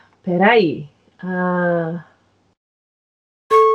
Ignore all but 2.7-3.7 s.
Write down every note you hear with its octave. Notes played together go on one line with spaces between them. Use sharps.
A4 C#6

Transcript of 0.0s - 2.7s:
peraí. Ah,